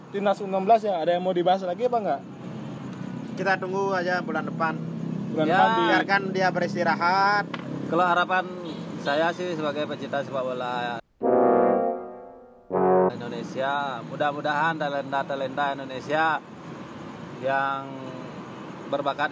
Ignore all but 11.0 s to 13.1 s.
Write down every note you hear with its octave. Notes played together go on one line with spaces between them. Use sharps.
C2 B2 G3 A#3 C4
F#2 C#3 F#3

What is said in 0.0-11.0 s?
timnas U16 ya ada yang mau dibahas lagi apa nggak Kita tunggu aja bulan depan. bulan Ya. depan di Biarkan dia beristirahat. Kalau harapan saya sih sebagai pecinta sepak bola